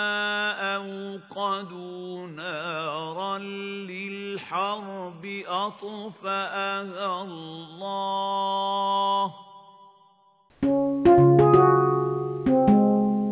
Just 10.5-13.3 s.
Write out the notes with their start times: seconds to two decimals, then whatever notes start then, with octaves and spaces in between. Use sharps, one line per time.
10.63 C#4
11.05 F4
11.18 C#3
11.39 G#4
11.54 F#4
12.46 C4
12.68 G#3